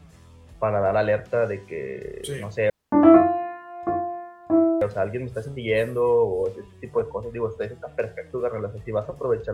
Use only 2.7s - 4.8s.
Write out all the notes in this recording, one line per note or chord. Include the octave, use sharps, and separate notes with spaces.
D4
E4
F4
F4
E4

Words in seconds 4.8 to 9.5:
o sea, alguien me está siguiendo o ese tipo de cosas, digo, está, está perfecto, relación si vas a aprovechar